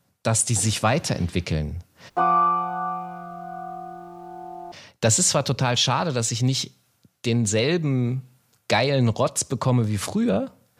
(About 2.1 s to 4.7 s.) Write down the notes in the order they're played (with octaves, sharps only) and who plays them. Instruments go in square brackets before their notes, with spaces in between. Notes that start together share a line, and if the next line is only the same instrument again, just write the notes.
[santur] F3 F#5 D6 D#6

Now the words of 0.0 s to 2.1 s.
dass die sich weiterentwickeln.